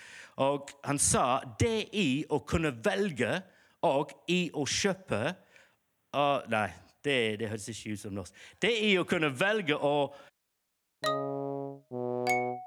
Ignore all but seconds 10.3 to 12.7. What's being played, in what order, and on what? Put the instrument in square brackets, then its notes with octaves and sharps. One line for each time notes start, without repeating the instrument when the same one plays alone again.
[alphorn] C#3 [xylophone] D#5 D#6
[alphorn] B2
[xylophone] F#5 C#7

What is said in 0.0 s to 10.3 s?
Og Han sa det i å kunne velge og i å kjøpe uh, Nei, det, det høres ikke ut som norsk. Det i å kunne velge og